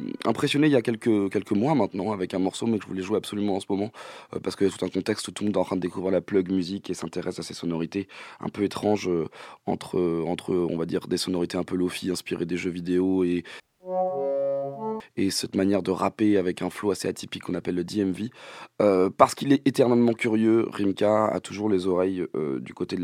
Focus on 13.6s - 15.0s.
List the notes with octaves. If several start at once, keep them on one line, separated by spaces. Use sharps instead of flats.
F#3
C#3
A3